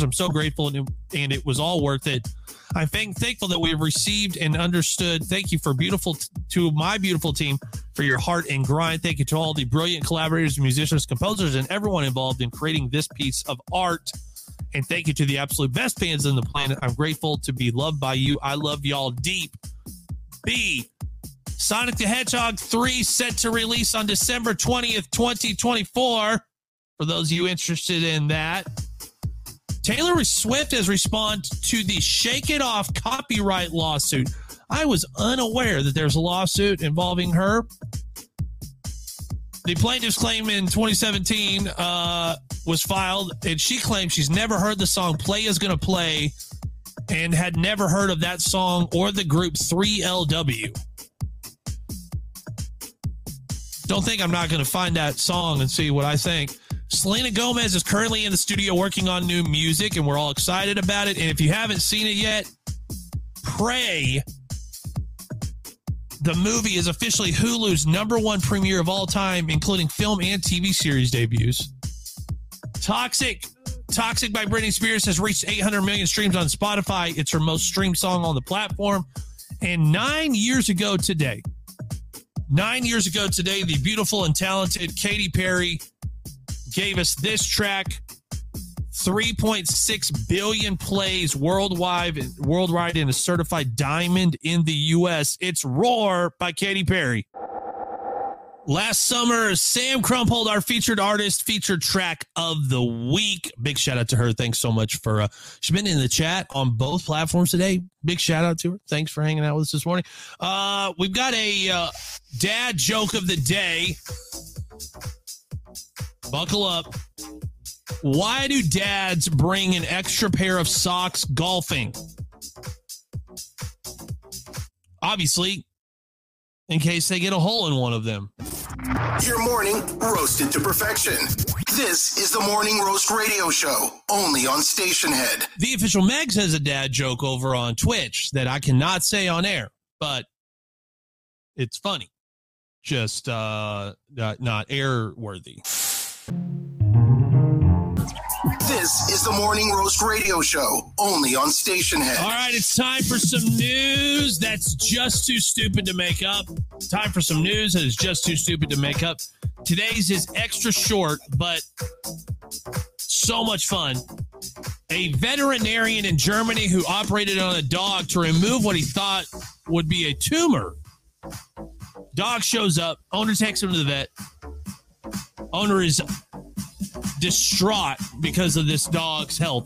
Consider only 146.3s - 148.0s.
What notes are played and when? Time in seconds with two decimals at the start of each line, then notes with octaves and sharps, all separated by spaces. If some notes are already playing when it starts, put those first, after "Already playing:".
Already playing: C#3 F3
146.80 G#2
146.94 A#2
147.07 C3
147.19 C#3
147.32 C3 D#3
147.61 F2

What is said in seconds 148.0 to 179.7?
This is the Morning Roast Radio Show, only on Stationhead. All right, it's time for some news that's just too stupid to make up. Time for some news that is just too stupid to make up. Today's is extra short, but so much fun. A veterinarian in Germany who operated on a dog to remove what he thought would be a tumor. Dog shows up, owner takes him to the vet. Owner is distraught because of this dog's health.